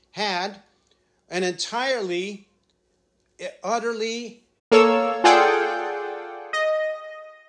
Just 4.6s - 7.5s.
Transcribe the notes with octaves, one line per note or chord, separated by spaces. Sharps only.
A#3 A4 C#5 E6
F4 G#4 A4 D5 F#5 G5
D#5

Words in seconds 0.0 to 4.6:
had an entirely, utterly